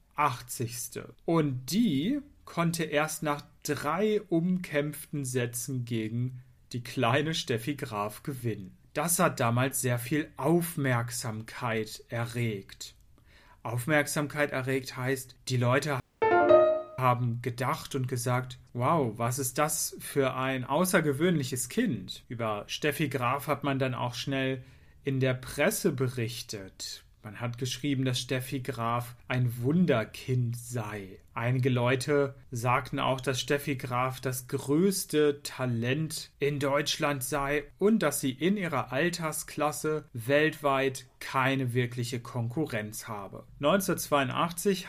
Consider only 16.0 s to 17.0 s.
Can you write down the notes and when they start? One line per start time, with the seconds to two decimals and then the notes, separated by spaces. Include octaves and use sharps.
16.22 A4
16.31 F4
16.40 D4
16.49 D#5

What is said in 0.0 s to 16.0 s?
80. Und die konnte erst nach drei umkämpften Sätzen gegen die kleine Steffi Graf gewinnen. Das hat damals sehr viel Aufmerksamkeit erregt. Aufmerksamkeit erregt heißt, die Leute